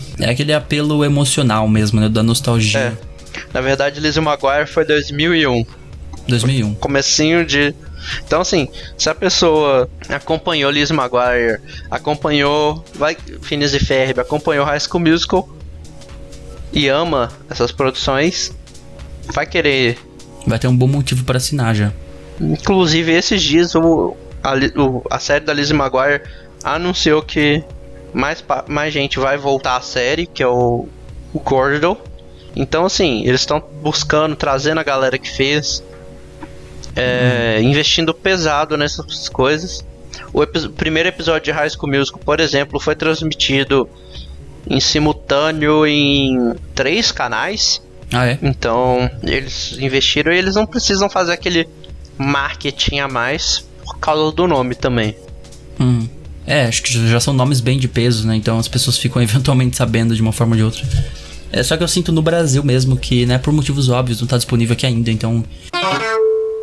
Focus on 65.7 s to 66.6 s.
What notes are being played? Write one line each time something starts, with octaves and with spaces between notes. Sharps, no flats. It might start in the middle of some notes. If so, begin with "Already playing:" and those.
F4
F#3
C3
A3